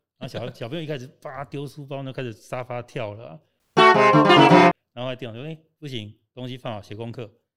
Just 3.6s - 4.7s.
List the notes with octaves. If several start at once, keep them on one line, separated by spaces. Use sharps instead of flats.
A3 F#4
C3 G#3
D3 A3
G3 F4
C#3 A#3 E4
G2 C3 F3